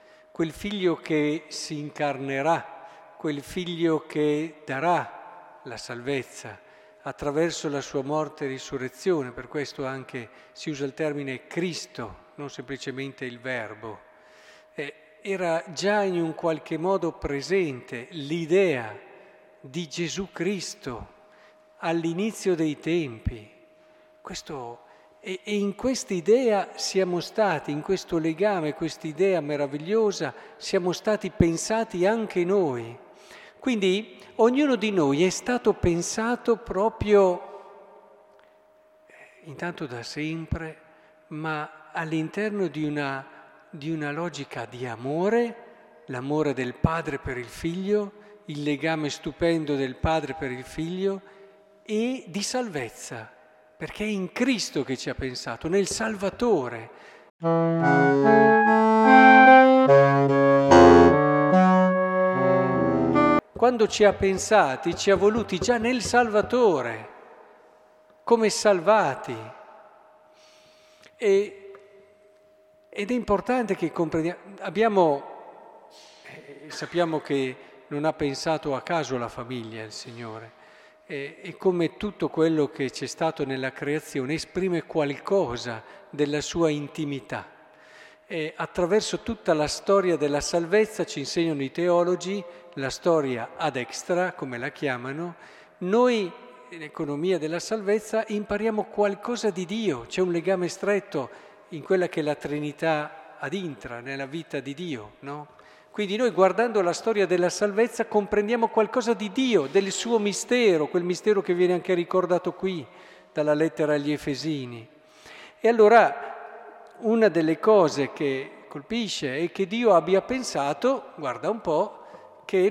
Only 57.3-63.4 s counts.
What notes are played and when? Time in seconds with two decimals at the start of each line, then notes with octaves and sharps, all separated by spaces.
57.43 E3
57.83 C#3 F#5
58.25 A3 G#5
58.66 A3
59.06 C4 G5
59.47 C4
59.88 C#3 C#5
60.28 C#3 C#5
60.69 F2 C#5
61.10 D3
61.52 F#3
61.92 F#3
62.34 C3
62.74 E2
63.15 D4